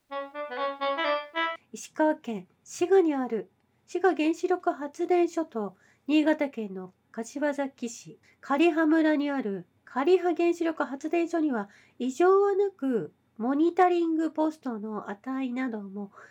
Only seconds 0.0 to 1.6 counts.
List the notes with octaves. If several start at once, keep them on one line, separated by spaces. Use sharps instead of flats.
C#4
D4
B3
C#4
C#4
E4
D4
E4